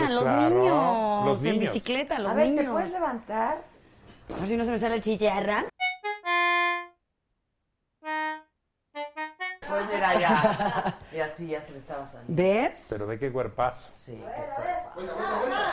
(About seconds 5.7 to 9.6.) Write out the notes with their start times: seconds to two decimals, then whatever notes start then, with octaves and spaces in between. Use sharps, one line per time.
5.81 F#5
6.04 G#4
6.26 F4
8.05 D#4
8.95 D4
9.17 D#4
9.40 F#4